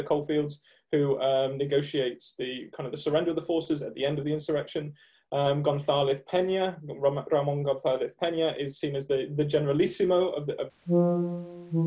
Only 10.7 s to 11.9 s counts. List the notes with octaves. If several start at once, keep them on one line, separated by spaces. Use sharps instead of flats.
F3
E3